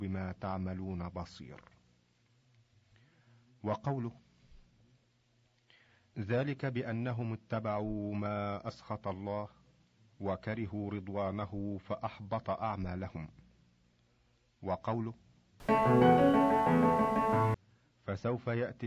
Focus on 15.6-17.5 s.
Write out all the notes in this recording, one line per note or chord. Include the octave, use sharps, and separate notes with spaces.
A3
B2
E2 F#5
C#4
A3
A3
E2
A3
A3
A3
A2